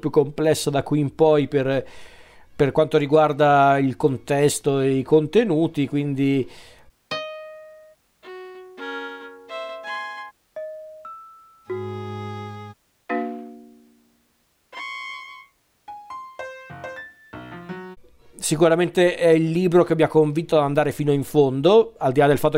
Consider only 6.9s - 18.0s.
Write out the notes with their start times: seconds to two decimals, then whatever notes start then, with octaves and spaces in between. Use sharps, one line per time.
7.11 D#5
8.22 F#4
8.77 C#4 A#4
9.48 C5 E5
9.83 G#5 C6
10.56 D#5
11.05 E6
11.70 G#2 F#4 G#4
13.09 A#3 D4 F#4 B4 F5
14.73 C6 C#6
15.88 G#5
16.10 C6
16.39 C5
16.70 F#1
16.84 C5
16.96 A6
17.33 B1
17.52 F3
17.69 F#3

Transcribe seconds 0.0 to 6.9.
più complessa da qui in poi per, per quanto riguarda il contesto e i contenuti, quindi